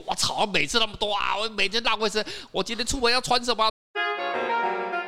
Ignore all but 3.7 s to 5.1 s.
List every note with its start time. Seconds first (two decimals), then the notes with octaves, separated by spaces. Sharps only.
3.95 F4 G#4
4.17 G2 F4 C#5
4.33 D#2 B2 B3 A#4 C5
4.49 A#4
4.62 F#3 G3 A#3
4.92 F4